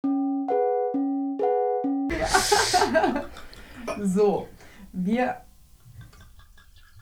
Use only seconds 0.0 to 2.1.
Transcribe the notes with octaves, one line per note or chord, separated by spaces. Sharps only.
C#4
G#4 B4 F#5
C#4
G#4 B4 F#5
C#4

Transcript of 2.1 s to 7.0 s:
Ja. So, wir.